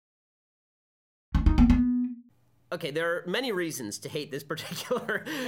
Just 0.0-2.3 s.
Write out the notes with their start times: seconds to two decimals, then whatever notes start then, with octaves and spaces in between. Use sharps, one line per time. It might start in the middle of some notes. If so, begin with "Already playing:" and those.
1.35 C#4
1.46 D#4
1.58 B3
1.70 B3